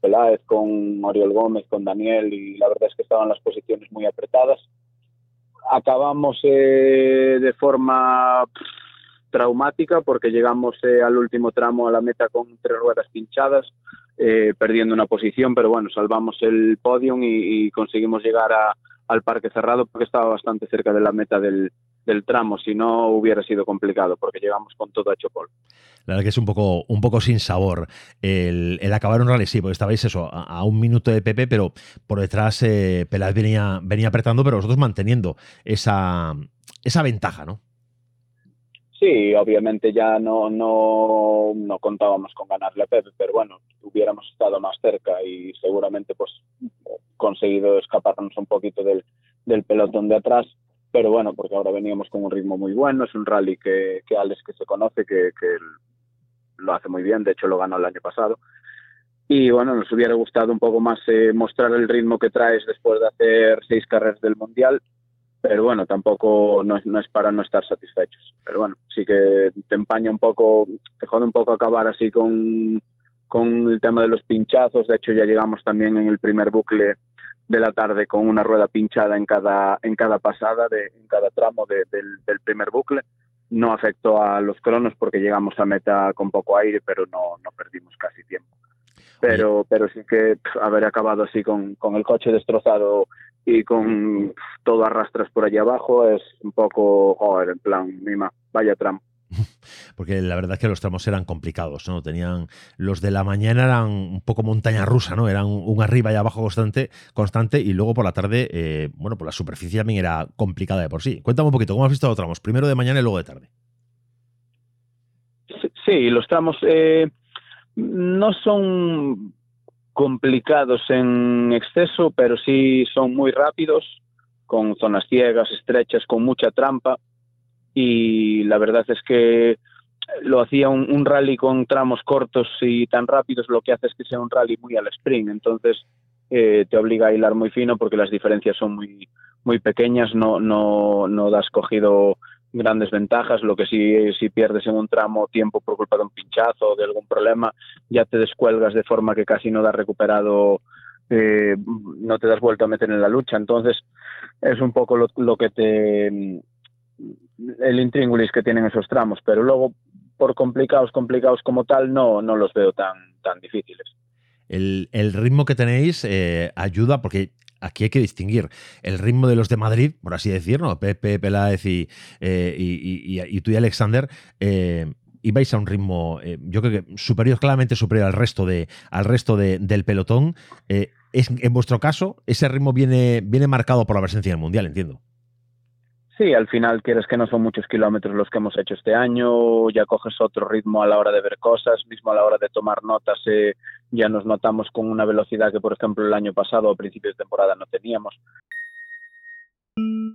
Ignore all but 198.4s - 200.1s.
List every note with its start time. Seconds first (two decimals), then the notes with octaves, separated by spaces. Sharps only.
198.51 A#6
199.77 A3